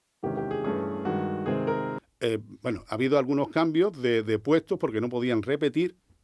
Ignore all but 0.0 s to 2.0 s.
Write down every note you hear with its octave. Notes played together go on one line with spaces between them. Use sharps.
E2 C3 D#3 G#3 C#4 G4
G4
G#4
G2 E3 A3 C#4 G#4
G2 D#3 G#3 F#4
C3 D#3 G#3 C4 G#4
A#4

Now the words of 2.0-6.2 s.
bueno, ha habido algunos cambios de, de puestos porque no podían repetir